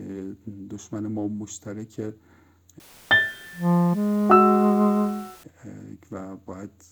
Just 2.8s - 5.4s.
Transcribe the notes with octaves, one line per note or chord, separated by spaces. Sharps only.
A6 G7
F3
G#3
F#4 E6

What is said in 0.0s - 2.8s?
دشمن ما مشترکه